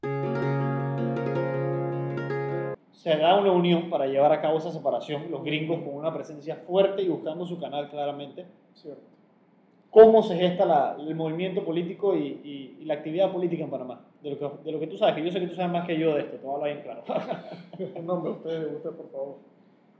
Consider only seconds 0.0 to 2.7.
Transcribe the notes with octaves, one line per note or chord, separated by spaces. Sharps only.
C#3 G#4
F#3 A#3
A#4
C#3 G#4
F#3 A#3
C#3
F3 A#3
C#3 A#4
G#4
F3 A#3 A#4
C#3
G#3
C#3
G#3
A#4
C#3 G#4
F3 G#3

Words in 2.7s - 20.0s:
se da una unión para llevar a cabo esa separación, los gringos con una presencia fuerte y buscando su canal claramente. Cierto. ¿Cómo se gesta la- el movimiento político y, y- y la actividad política en Panamá? De lo, que, de lo que tú sabes, que yo sé que tú sabes más que yo de esto, te voy a hablar bien claro. No, hombre, usted, usted, por favor.